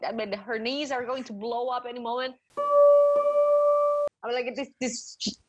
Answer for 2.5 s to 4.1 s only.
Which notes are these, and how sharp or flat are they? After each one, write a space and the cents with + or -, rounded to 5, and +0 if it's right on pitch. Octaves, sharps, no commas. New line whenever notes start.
D5 -30
D5 -10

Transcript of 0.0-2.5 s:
I mean, her knees are going to blow up any moment.